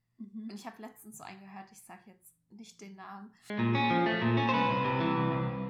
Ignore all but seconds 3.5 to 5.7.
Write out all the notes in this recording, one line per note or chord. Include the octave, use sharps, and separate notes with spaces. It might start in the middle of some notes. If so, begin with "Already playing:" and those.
Already playing: G#3
A#2
C#4
F3
A3
A#2
C#4
C5
C2 B4
C2
C3
E3
C2
C2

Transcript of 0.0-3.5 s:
Mhm. Und ich habe letztens so einen gehört, ich sage jetzt nicht den Namen,